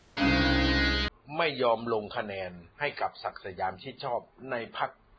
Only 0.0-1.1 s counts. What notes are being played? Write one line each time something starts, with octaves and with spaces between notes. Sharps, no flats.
C2 G2 C#3 G#3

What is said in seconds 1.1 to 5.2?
ไม่ยอมลงคะแนนให้กับศักสยามชิดชอบในพัก